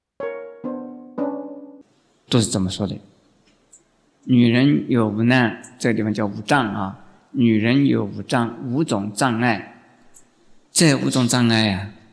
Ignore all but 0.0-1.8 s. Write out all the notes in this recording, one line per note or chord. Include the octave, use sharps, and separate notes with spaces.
A#4 C#5
B3 D4 C5
C#4 D4 B4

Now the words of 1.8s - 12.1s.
都是这么说的。女人有五难，这个地方叫五障啊。女人有五障，五种障碍。这五种障碍啊，